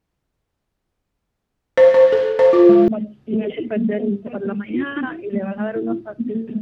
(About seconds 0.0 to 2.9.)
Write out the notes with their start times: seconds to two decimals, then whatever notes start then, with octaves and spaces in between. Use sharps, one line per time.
1.78 C5
1.94 C5
2.12 A4
2.39 C5
2.53 F4
2.69 G#3